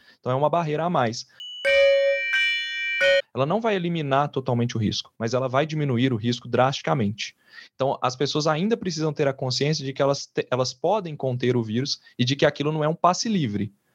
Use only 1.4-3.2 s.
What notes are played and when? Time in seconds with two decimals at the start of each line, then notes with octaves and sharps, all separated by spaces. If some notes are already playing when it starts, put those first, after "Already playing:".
Already playing: F#7
1.65 C#5 G6 A#6 D7 F#7
2.33 G6 A#6 D7 F#7
3.01 C#5 F#6 A#6 D#7 G7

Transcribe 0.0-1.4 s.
Então, é uma barreira a mais.